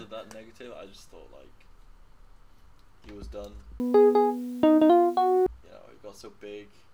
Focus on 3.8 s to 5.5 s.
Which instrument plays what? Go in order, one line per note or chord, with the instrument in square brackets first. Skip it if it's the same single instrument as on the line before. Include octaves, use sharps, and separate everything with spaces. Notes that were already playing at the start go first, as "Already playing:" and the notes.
Already playing: [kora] B3
[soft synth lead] G#4
G#4
D#4
D#4
F4
F#4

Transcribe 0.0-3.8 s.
it that negative? I just thought like he was done.